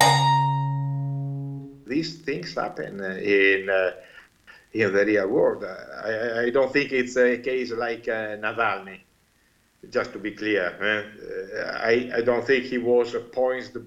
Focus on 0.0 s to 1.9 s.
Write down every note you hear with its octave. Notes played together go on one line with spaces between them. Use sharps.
C#3 A#5